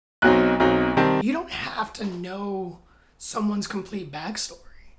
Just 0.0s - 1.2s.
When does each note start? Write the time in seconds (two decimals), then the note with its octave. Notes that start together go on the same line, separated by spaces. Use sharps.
0.22 B1 B2 F#3 C4 D#4 F#6
0.60 B1 B2 F#3 C4 D#4
0.97 D#3 G3 C4 A5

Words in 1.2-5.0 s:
You don't have to know someone's complete backstory.